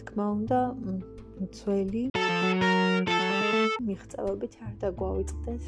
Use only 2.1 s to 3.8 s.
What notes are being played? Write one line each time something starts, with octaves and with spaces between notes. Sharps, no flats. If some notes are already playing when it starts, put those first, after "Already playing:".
F#3 A4
F3
F#3
A#4
F3 A4
F#3
G3
G#3
A3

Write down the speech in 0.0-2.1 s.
თქმა უნდა, ძველი